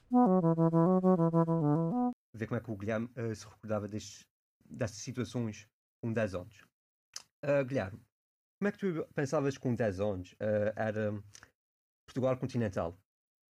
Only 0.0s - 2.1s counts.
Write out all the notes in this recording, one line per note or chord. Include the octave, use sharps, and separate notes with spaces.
B3
F#3
E3
E3
E3
F#3
F#3
E3
E3
E3
D3
E3
B3